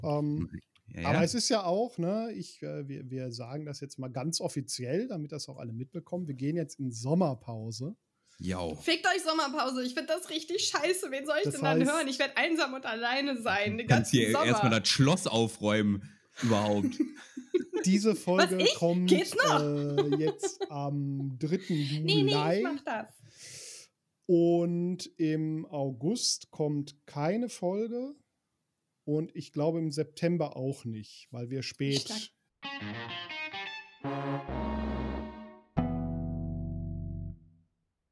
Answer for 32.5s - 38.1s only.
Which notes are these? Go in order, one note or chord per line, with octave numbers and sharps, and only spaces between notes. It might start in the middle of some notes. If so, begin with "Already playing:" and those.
C#4
G#2
A#2
F3
D#4
G3
A5
C#3 C#4 F4 G#5
C2 A3 D#4 F#4
F#1 E3 B3